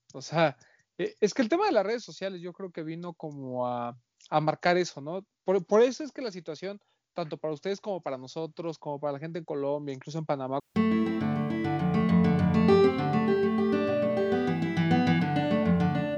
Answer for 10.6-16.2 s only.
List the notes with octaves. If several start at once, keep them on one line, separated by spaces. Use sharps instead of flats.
A3
E4
C4
D3
A3
E4
D3
F2
A3
F2
D3
F2
A3
G4
C4
D3
A3
G4
A3
G4
D4
B2
A3
G4
B3
E3
E4
E3
B3
E3
D3
D4
A3
F2
D3
D4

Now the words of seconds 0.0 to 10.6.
O sea, eh, es que el tema de las redes sociales yo creo que vino como a, a marcar eso, ¿no? Por, por, eso es que la situación, tanto para ustedes como para nosotros, como para la gente en Colombia, incluso en Panamá,